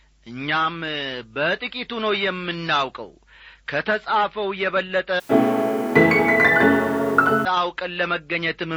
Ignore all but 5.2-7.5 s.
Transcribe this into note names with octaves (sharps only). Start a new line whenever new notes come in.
C#2 B2 A3 C#4 E4
F#1 E2 E3 A3 E4 B6
C#7
B6
B6
A6
F#6
F#1 F#2 C#3 A3 C#4 A6
E6
C#3 A3 F#6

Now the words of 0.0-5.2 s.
እኛም በጥቂቱ ነው የምናውቀው። ከተጻፈው የበለጠ